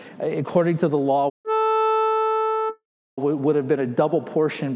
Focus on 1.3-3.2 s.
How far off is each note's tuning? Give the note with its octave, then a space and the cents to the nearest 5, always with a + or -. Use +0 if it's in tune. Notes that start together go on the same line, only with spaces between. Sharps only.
A4 -5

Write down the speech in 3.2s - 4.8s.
would have been a double portion